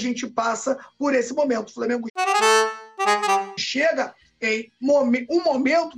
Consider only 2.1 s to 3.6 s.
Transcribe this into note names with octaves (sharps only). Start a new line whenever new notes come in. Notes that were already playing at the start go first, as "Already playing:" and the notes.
F#4
G4
G#4
A3 A4
G4
G#3 G#4
G#4
G3 G4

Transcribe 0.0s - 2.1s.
gente passa por esse momento. O Flamengo